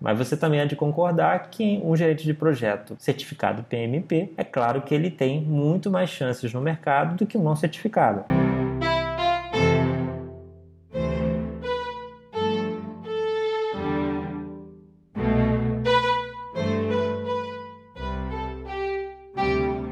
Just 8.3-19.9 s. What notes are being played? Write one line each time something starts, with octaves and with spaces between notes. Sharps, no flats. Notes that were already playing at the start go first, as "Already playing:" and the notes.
Already playing: C2 C3 E3 G3
E4
F4
F2 C3 E3 A4
D2 C3 E3 A3 C5
B4
G2 F3 A3 A4
A4
E2 D3 G3
C2 B2 A3
B4
G2 E3 A3 C5
B4
B4
C2 C3 G3 B4
A4
G4
D2 C3 G3 G4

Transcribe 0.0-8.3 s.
Mas você também há de concordar que um gerente de projeto certificado PMP, é claro que ele tem muito mais chances no mercado do que um não certificado.